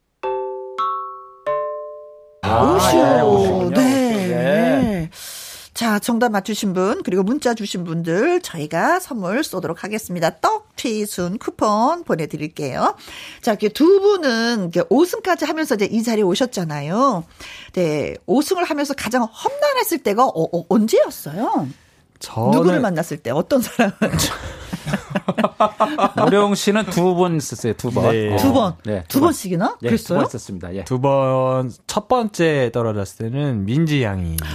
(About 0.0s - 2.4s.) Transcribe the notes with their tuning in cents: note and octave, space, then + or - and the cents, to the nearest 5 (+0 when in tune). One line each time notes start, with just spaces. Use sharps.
G4 -25 C5 -25 A5 +0
C#6 +0 E6 +0
A4 -25 D5 +30 C6 +5